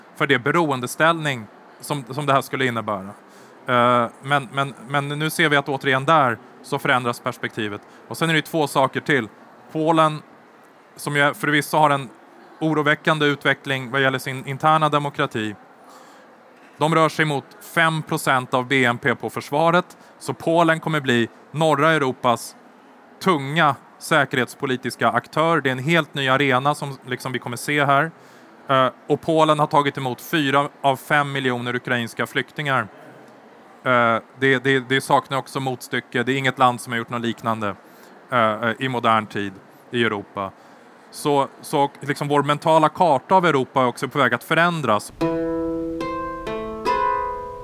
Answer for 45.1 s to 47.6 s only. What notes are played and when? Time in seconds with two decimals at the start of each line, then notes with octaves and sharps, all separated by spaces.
45.21 E3
46.01 C5
46.47 A3
46.85 G#4 B4 C5 A5